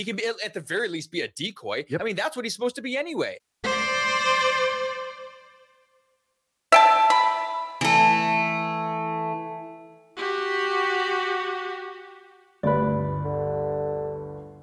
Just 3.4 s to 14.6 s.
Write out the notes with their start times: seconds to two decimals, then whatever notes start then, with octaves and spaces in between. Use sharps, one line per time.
3.64 C5 D5
6.72 E5 G5 A5
7.10 B5
7.81 E3 A3
10.17 F#4 G4
12.63 G1 D2 G2 B4 D5
13.25 D3